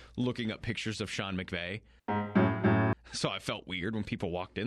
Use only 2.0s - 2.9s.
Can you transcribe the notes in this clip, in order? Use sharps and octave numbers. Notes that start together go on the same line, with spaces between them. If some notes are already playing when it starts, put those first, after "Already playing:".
G#2
F#2 A2
F#2 A2